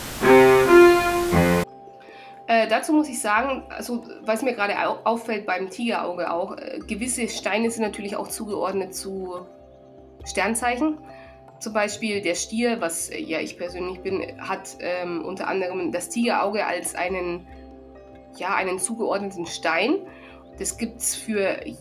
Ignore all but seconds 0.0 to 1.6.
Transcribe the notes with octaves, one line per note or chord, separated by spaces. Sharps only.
C3
F4
F2